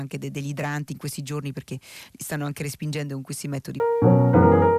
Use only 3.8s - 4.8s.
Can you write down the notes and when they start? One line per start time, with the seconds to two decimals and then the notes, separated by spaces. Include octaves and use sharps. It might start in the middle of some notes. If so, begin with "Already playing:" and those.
Already playing: A#4
4.02 B2 F#3 C#4
4.33 F#2 E3 G#3 B3 B4
4.43 A#4
4.52 G#4
4.62 A#4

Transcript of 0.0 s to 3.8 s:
anche de, degli idranti in questi giorni perché li stanno anche respingendo con questi metodi